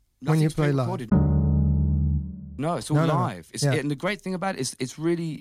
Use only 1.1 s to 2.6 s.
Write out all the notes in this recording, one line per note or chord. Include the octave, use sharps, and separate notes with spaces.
D#2 D3 F#3 G#3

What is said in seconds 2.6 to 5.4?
No, it's all No, no, no. live. It's, Yeah. And the great thing about it is, it's really.